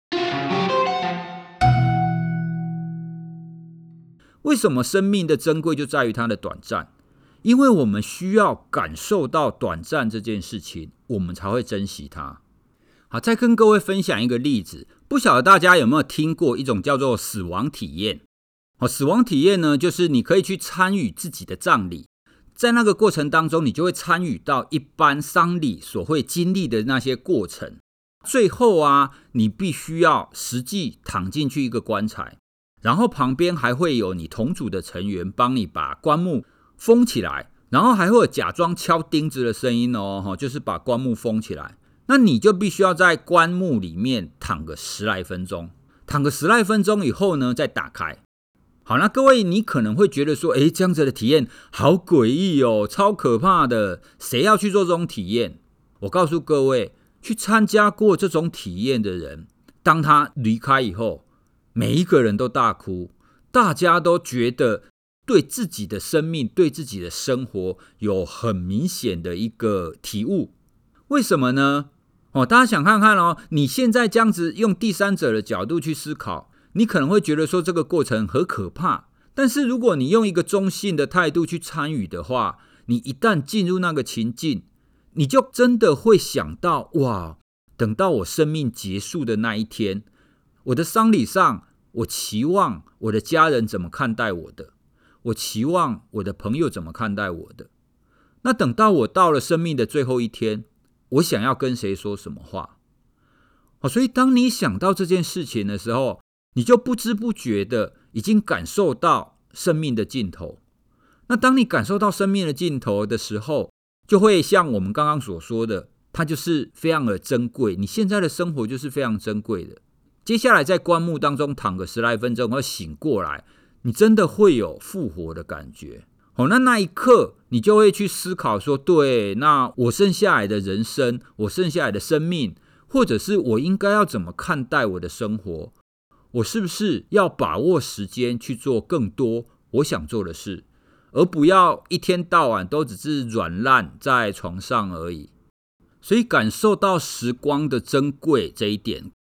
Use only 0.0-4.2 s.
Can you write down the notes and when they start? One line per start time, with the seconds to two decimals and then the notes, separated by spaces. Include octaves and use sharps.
0.13 F4 F#4
0.31 C#3
0.50 F#3 G4
0.69 C5
0.87 F#5
1.03 F3
1.61 B2 E3 F#5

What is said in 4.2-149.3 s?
为什么生命的珍贵就在于它的短暂？因为我们需要感受到短暂这件事情，我们才会珍惜它。好，再跟各位分享一个例子，不晓得大家有没有听过一种叫做死亡体验？好，死亡体验呢，就是你可以去参与自己的葬礼，在那个过程当中，你就会参与到一般丧礼所会经历的那些过程。最后啊，你必须要实际躺进去一个棺材，然后旁边还会有你同组的成员帮你把棺木。封起来，然后还会假装敲钉子的声音哦，就是把棺木封起来。那你就必须要在棺木里面躺个十来分钟，躺个十来分钟以后呢，再打开。好，那各位，你可能会觉得说，诶，这样子的体验好诡异哦，超可怕的，谁要去做这种体验？我告诉各位，去参加过这种体验的人，当他离开以后，每一个人都大哭，大家都觉得。对自己的生命、对自己的生活有很明显的一个体悟，为什么呢？哦，大家想看看哦，你现在这样子用第三者的角度去思考，你可能会觉得说这个过程很可怕。但是如果你用一个中性的态度去参与的话，你一旦进入那个情境，你就真的会想到：哇，等到我生命结束的那一天，我的丧礼上，我期望我的家人怎么看待我的？我期望我的朋友怎么看待我的？那等到我到了生命的最后一天，我想要跟谁说什么话？哦，所以当你想到这件事情的时候，你就不知不觉的已经感受到生命的尽头。那当你感受到生命的尽头的时候，就会像我们刚刚所说的，它就是非常的珍贵。你现在的生活就是非常珍贵的。接下来在棺木当中躺个十来分钟，后醒过来。你真的会有复活的感觉，哦，那那一刻你就会去思考说，对，那我剩下来的人生，我剩下来的生命，或者是我应该要怎么看待我的生活？我是不是要把握时间去做更多我想做的事，而不要一天到晚都只是软烂在床上而已？所以感受到时光的珍贵这一点。